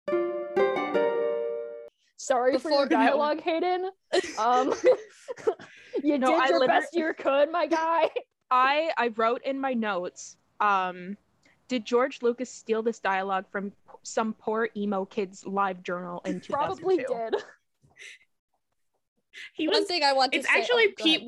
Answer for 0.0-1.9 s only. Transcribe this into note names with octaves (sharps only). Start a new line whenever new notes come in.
F4 D5
G4 C5
D4 F#5
A#4 D5